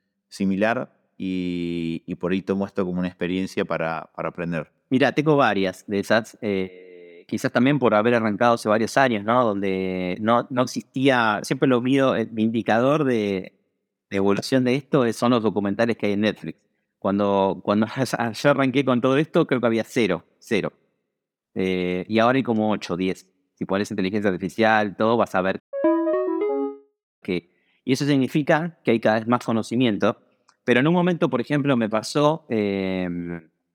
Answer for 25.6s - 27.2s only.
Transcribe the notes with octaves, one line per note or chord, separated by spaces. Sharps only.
C#5
E4 D#5
D#5
F#4
E4
G#4
C#4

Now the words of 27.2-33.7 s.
que... Y eso significa que hay cada vez más conocimiento. Pero en un momento, por ejemplo, me pasó em,